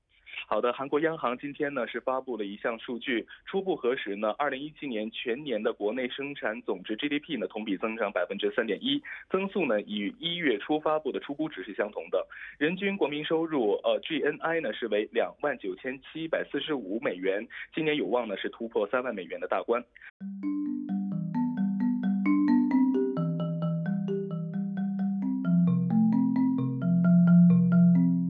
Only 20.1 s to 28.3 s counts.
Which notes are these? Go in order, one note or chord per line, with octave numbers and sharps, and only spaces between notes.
G3
D4
B3
G3
E3
B3
G3
B3
G3
D4
B3
C4
G4
E3
E3
E3
G3
G4
E3
G3
G3
G3
C4
F3
C3
A3
C4
C4
C3
F3
F3
F3
C3
F3
C4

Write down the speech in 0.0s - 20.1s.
好的，韩国央行今天呢是发布了一项数据，初步核实呢，二零一七年全年的国内生产总值 GDP 呢同比增长百分之三点一，增速呢与一月初发布的初估值是相同的。人均国民收入呃 GNI 呢是为两万九千七百四十五美元，今年有望呢是突破三万美元的大关。